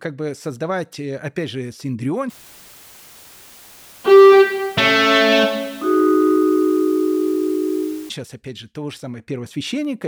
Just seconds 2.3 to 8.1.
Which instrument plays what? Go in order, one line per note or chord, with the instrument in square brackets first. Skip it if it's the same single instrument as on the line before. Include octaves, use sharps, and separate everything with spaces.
[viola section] G4
[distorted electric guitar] A3 [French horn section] C#4
[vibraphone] D#4 F#4 G#4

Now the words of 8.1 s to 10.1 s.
сейчас, опять же, того же самого первосвященника